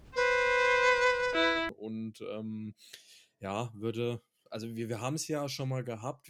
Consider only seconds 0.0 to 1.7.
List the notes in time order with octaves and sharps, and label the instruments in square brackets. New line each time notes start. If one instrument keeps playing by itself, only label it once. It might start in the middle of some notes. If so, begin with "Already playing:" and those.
[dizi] B4 [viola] C5
[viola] E4